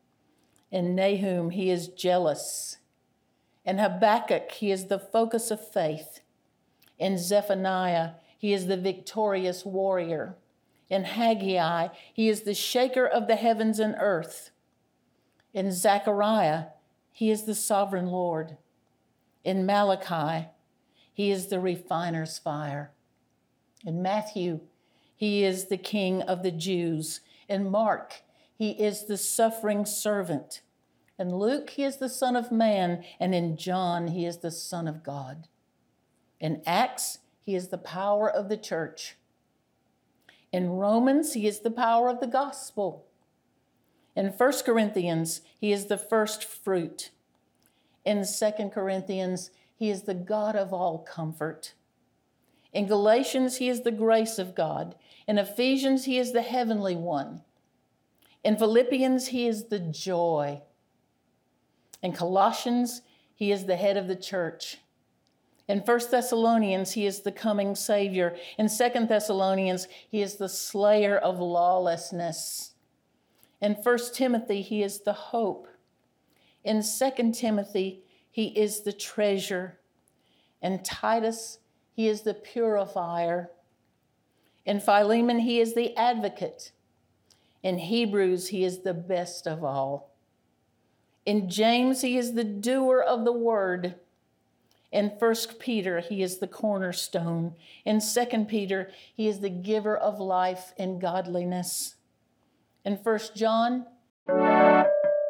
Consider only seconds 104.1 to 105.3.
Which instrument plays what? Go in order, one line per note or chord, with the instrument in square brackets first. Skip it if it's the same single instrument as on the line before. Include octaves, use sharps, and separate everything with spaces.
[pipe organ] F#3 A3 D4 F#4 A4 [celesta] C#5
[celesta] D#5
D5
D#5
D5
D5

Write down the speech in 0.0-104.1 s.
In Nahum, he is jealous. In Habakkuk, he is the focus of faith. In Zephaniah, he is the victorious warrior. In Haggai, he is the shaker of the heavens and earth. In Zechariah, he is the sovereign Lord. In Malachi, he is the refiner's fire. In Matthew, he is the king of the Jews. In Mark, he is the suffering servant. In Luke, he is the Son of Man. And in John, he is the Son of God. In Acts, he is the power of the church. In Romans, he is the power of the gospel. In 1 Corinthians, he is the first fruit. In 2 Corinthians, he is the God of all comfort. In Galatians, he is the grace of God. In Ephesians, he is the heavenly one. In Philippians, he is the joy. In Colossians, he is the head of the church. In 1 Thessalonians, he is the coming Savior. In 2 Thessalonians, he is the slayer of lawlessness. In 1 Timothy, he is the hope. In 2 Timothy, he is the treasure. In Titus, he is the purifier. In Philemon, he is the advocate. In Hebrews, he is the best of all. In James, he is the doer of the word. In 1 Peter, he is the cornerstone. In 2 Peter, he is the giver of life and godliness. In 1 John,